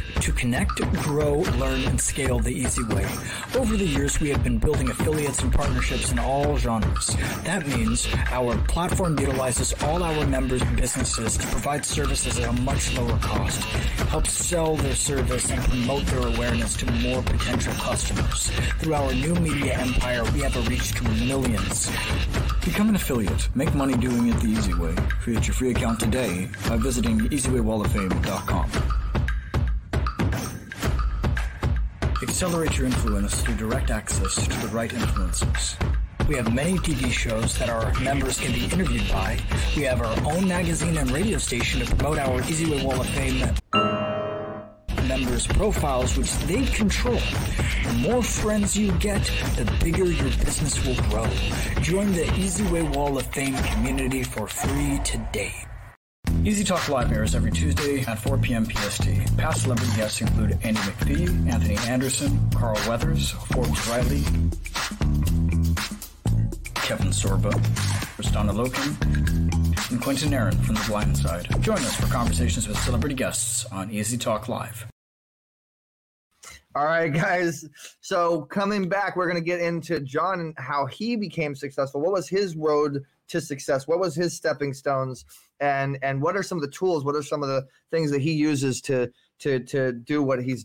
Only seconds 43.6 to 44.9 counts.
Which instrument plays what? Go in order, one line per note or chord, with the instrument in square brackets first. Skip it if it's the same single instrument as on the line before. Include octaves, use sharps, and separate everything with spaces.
[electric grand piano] G1 A2 G#3 [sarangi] D#5 [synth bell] E6 F7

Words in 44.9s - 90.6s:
members' profiles, which they control. The more friends you get, the bigger your business will grow. Join the EasyWay Wall of Fame community for free today. Easy Talk Live airs every Tuesday at 4 p.m. PST. Past celebrity guests include Andy McPhee, Anthony Anderson, Carl Weathers, Forbes Riley, Kevin Sorbo, Kristanna Loken, and Quentin Aaron from The Blind Side. Join us for conversations with celebrity guests on Easy Talk Live. All right, guys. So coming back, we're going to get into John and how he became successful. What was his road to success? What was his stepping stones? And and what are some of the tools? What are some of the things that he uses to to to do what he's